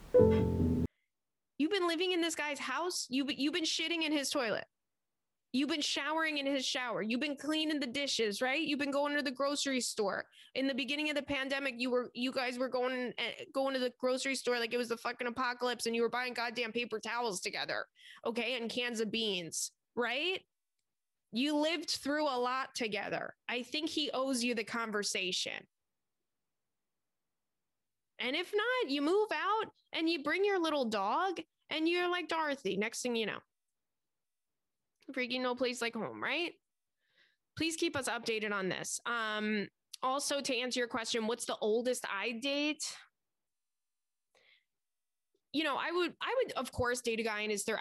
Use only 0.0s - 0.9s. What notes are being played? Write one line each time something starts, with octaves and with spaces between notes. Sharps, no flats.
B4
F1 A4
F1
E2